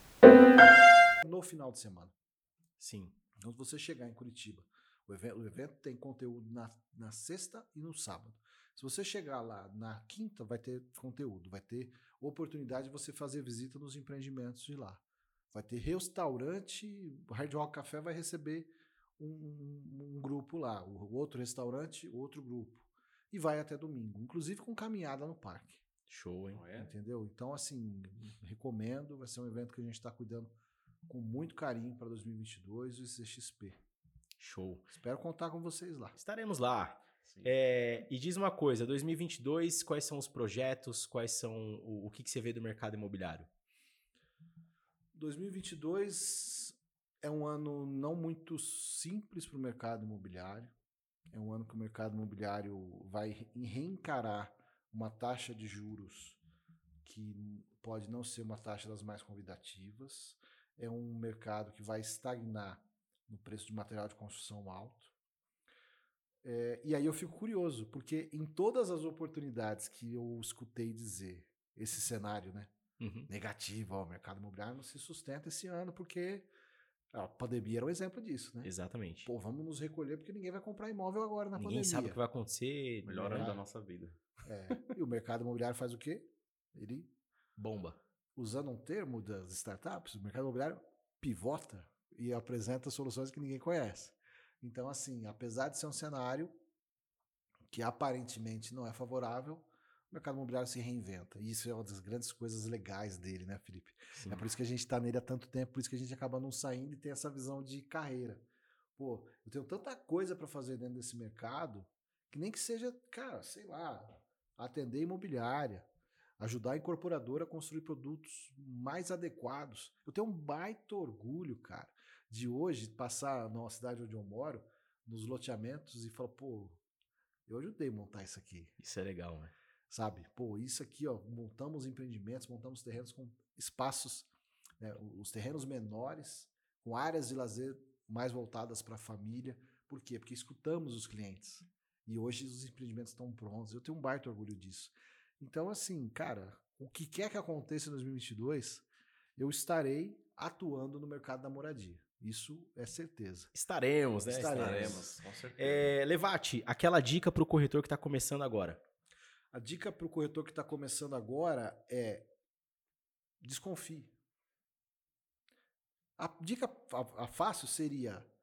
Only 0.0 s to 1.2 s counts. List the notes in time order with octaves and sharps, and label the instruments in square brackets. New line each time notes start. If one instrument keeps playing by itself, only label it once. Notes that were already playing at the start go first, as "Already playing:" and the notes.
[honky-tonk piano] B3 C4
[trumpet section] F5 [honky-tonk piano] G6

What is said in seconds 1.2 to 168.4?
no final de semana. Sim. Então, você chegar em Curitiba, o evento, o evento tem conteúdo na, na sexta e no sábado. Se você chegar lá na quinta, vai ter conteúdo, vai ter oportunidade de você fazer visita nos empreendimentos de lá. Vai ter restaurante, o Hard Rock Café vai receber um, um, um grupo lá, o outro restaurante, outro grupo. E vai até domingo, inclusive com caminhada no parque. Show, hein? É? Entendeu? Então, assim, recomendo. Vai ser um evento que a gente está cuidando com muito carinho para 2022, o CXP. Show. Espero contar com vocês lá. Estaremos lá. É, e diz uma coisa, 2022, quais são os projetos, quais são o, o que, que você vê do mercado imobiliário? 2022 é um ano não muito simples para o mercado imobiliário. É um ano que o mercado imobiliário vai reencarar uma taxa de juros que pode não ser uma taxa das mais convidativas. É um mercado que vai estagnar no preço de material de construção alto. É, e aí eu fico curioso, porque em todas as oportunidades que eu escutei dizer esse cenário né, uhum. negativo, ó, o mercado imobiliário não se sustenta esse ano porque a pandemia era um exemplo disso, né? Exatamente. Pô, vamos nos recolher porque ninguém vai comprar imóvel agora na ninguém pandemia. Ninguém sabe o que vai acontecer. Melhor ano da nossa vida. É. E o mercado imobiliário faz o quê? Ele bomba. Usando um termo das startups, o mercado imobiliário pivota e apresenta soluções que ninguém conhece. Então, assim, apesar de ser um cenário que aparentemente não é favorável, o mercado imobiliário se reinventa. E isso é uma das grandes coisas legais dele, né, Felipe? Sim. É por isso que a gente está nele há tanto tempo, por isso que a gente acaba não saindo e tem essa visão de carreira. Pô, eu tenho tanta coisa para fazer dentro desse mercado que nem que seja, cara, sei lá, atender imobiliária, ajudar a incorporadora a construir produtos mais adequados. Eu tenho um baita orgulho, cara, de hoje passar na cidade onde eu moro, nos loteamentos e falar, pô, eu ajudei a montar isso aqui. Isso é legal, né? Sabe? Pô, isso aqui, ó, montamos empreendimentos, montamos terrenos com espaços, né, os terrenos menores, com áreas de lazer mais voltadas para a família. Por quê? Porque escutamos os clientes. E hoje os empreendimentos estão prontos. Eu tenho um baita orgulho disso. Então, assim, cara, o que quer que aconteça em 2022, eu estarei atuando no mercado da moradia. Isso é certeza. Estaremos, né? Estaremos, Estaremos com certeza. É, Levate, aquela dica para o corretor que está começando agora. A dica para o corretor que está começando agora é desconfie. A dica a, a fácil seria